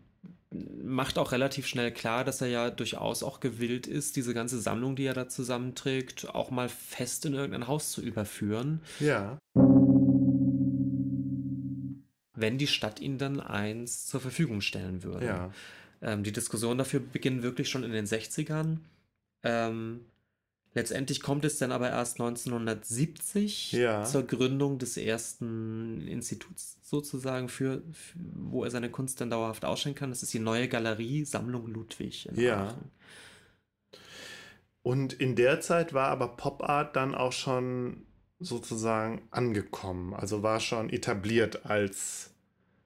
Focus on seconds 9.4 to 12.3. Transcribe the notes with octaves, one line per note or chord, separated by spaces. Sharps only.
F#2 C3 G3 C4 C#4